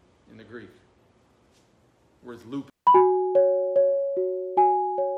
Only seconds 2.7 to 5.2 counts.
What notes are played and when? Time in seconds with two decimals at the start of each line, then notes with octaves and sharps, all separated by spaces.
2.87 B5
2.94 F#4 G#5
3.35 C#5
3.76 C#5
4.17 F#4
4.57 F#4 G#5
4.98 C#5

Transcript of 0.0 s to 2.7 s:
in the Greek. Word lupe.